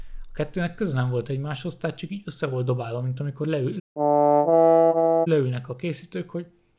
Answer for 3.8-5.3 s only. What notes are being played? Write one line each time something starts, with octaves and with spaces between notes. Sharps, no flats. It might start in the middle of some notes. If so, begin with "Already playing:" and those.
D3
E3
E3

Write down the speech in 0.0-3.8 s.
a kettőnek köze nem volt egymáshoz, tehát csak így össze volt dobálva, mint amikor leül,